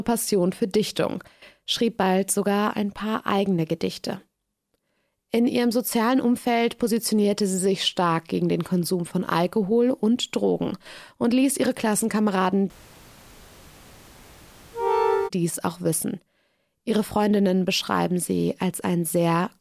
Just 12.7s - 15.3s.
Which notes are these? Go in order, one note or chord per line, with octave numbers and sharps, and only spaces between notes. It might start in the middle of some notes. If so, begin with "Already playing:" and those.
G4 A4 A#4 A5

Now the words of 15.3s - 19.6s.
dies auch wissen. Ihre Freundinnen beschreiben sie als ein sehr